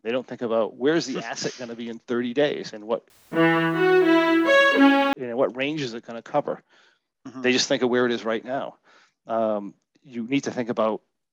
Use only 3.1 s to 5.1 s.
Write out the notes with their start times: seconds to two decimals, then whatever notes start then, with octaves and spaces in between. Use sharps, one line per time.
3.34 E3
3.76 F#4
4.05 E4
4.46 C#5
4.76 C#4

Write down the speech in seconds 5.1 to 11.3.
you know, what range is it going to cover. Mm-hmm. They just think of where it is right now. Um, you need to think about